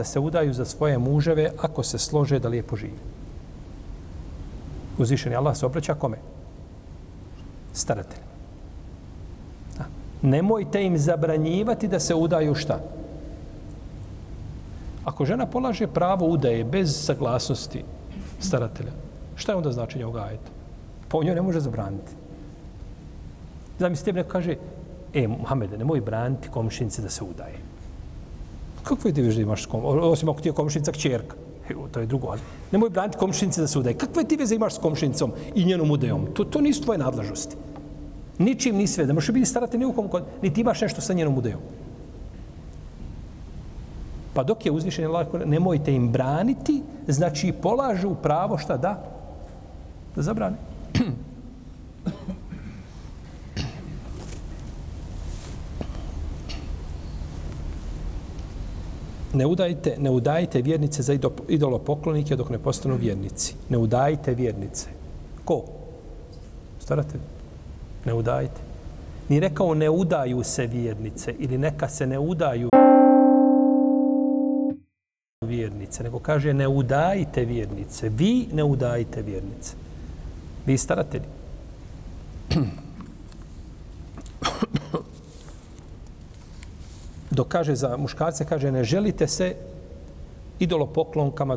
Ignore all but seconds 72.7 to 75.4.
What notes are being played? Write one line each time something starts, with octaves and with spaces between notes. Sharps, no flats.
C4 D4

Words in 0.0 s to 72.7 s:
se udaju za svoje muževe ako se slože da lijepo žive. Uzvišeni Allah se obraća kome? Staratelj. A, nemojte im zabranjivati da se udaju šta? Ako žena polaže pravo udaje bez saglasnosti staratelja, šta je onda značenje ovoga ajeta? Pa on joj ne može zabraniti. Zamisli tebi neko kaže, e, Muhammede, nemoj braniti komšinice da se udaje. Kako je ti veze da imaš kom... Osim ako ti je komšinica kćerka e, to je drugo, ali nemoj braniti komšinice da se udaje. Kakve ti veze imaš s komšinicom i njenom udajom? To, to nisu tvoje nadležnosti. Ničim ni sve. Da možeš biti staratelj ni u kom kod, niti imaš nešto sa njenom udajom. Pa dok je uzvišen Allah, nemojte im braniti, znači polažu pravo šta da? Da zabrane. ne udajte, ne udajte vjernice za idolopoklonike dok ne postanu vjernici. Ne udajte vjernice. Ko? Starate? Ne udajte. Ni rekao ne udaju se vjernice ili neka se ne udaju